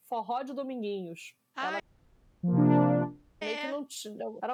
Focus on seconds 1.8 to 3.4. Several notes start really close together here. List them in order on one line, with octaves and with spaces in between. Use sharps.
F3 A#3 C3 D4